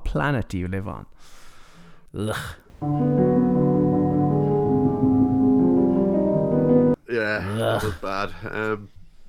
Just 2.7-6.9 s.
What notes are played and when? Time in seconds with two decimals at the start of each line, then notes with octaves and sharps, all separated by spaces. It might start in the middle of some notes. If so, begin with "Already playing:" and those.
2.82 D3
2.99 B3
3.18 F#3
3.36 B3
3.55 D3
3.74 D3
3.92 D3
4.10 D3
4.29 G#3
4.47 G#3
4.65 C3
4.85 C3
5.03 C3
5.21 C3
5.40 G#3
5.59 F3
5.77 G3
5.95 G3
6.13 D#4
6.33 D#3
6.52 B3
6.69 B3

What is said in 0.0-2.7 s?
planet do you live on? Ugh.